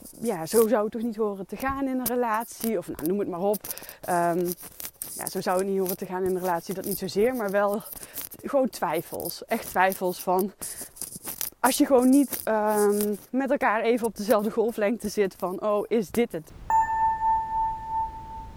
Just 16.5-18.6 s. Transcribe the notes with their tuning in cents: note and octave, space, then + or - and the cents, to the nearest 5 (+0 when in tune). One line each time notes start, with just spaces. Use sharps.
A5 +20